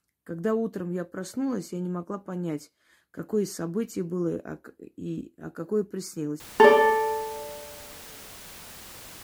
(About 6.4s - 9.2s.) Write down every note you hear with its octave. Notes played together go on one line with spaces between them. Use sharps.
A4 D5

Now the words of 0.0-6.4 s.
Когда утром я проснулась, я не могла понять, какое событие было а, и а какое приснилось.